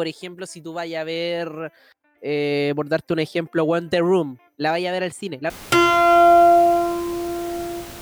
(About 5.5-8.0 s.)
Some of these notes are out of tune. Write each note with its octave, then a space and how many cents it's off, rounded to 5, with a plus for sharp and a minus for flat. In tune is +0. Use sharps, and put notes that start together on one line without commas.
F4 -25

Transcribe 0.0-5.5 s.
por ejemplo, si tú vayas a ver, eh, por darte un ejemplo, One The Room, la vayas a ver al cine, la